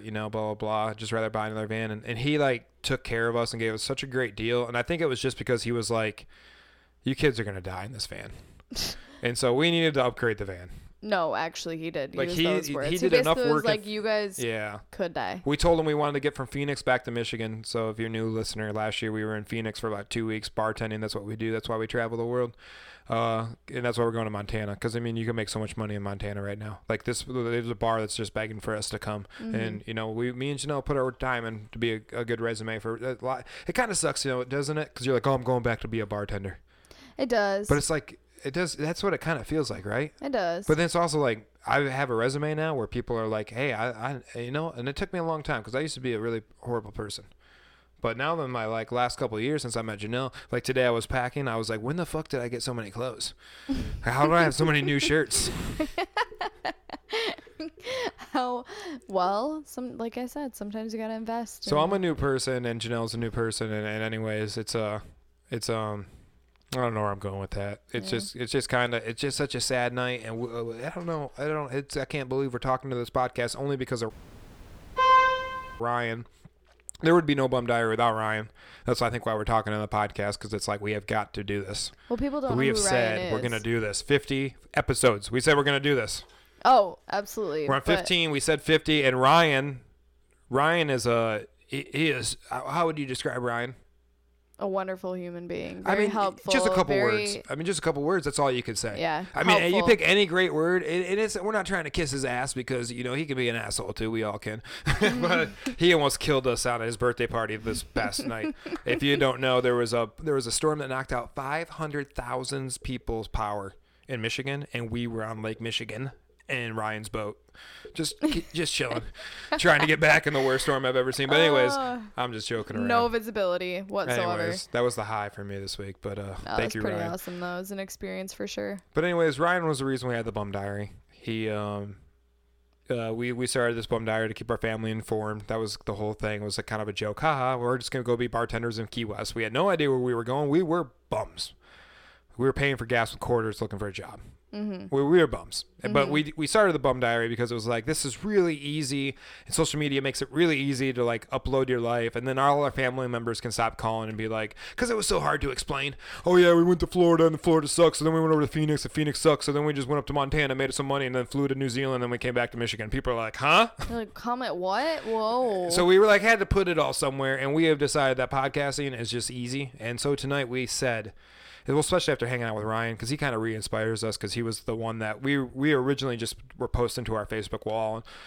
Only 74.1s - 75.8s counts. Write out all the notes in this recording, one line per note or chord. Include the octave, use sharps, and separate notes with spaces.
C5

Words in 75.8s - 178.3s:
Ryan. There would be no bum diary without Ryan. That's I think why we're talking on the podcast because it's like we have got to do this. well, people don't we have said we're gonna do this. 50 episodes. We said we're gonna do this. Oh, absolutely. We're on but 15. We said 50, and Ryan, Ryan is a he, is. How would you describe Ryan? A wonderful human being. I Very mean, helpful. just a couple very, words. I mean, just a couple words. That's all you could say. Yeah, I mean, and you pick any great word, and, and it's we're not trying to kiss his ass because you know he can be an asshole too. We all can. but he almost killed us out at his birthday party this past night. If you don't know, there was a there was a storm that knocked out five hundred thousand people's power in Michigan, and we were on Lake Michigan in Ryan's boat, just just chilling, trying to get back in the worst storm I've ever seen. But anyways, Uh, I'm just joking around. No visibility whatsoever. Anyways, that was the high for me this week. But uh, No, thank that's you, pretty Ryan. awesome though. It was an experience for sure. But anyways, Ryan was the reason we had the bum diary. He um uh, we we started this bum diary to keep our family informed. That was the whole thing. It was a kind of a joke. Haha, we're just gonna go be bartenders in Key West. We had no idea where we were going. We were bums. We were paying for gas with quarters, looking for a job. Mm-hmm. We, we were bums. But we we started the bum diary because it was like this is really easy, and social media makes it really easy to like upload your life, and then all our family members can stop calling and be like, because it was so hard to explain. Oh yeah, we went to Florida and Florida sucks. So then we went over to Phoenix and Phoenix sucks. So then we just went up to Montana, made some money, and then flew to New Zealand. And then we came back to Michigan. People are like, huh? You're like, comment what? Whoa. So we were like had to put it all somewhere, and we have decided that podcasting is just easy. And so tonight we said, well, especially after hanging out with Ryan, because he kind of re-inspires us, because he was the one that we we originally just were posting to our Facebook wall, and,